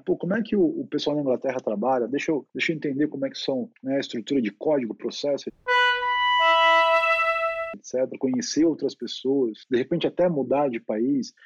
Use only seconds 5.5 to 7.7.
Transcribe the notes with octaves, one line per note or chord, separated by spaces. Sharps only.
B4
B5
E5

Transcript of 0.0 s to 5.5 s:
Pô, como é que o, o, pessoal na Inglaterra trabalha? Deixa eu, deixa eu entender como é que são né, a estrutura de código, processo,